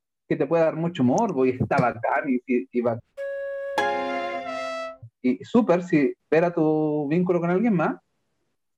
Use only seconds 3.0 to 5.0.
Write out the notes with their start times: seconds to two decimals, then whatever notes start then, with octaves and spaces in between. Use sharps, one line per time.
3.18 C#5
3.78 C4 F4 G#4 F5 G#5
4.45 E5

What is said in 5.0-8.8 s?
y súper si ver a tu vínculo con alguien más,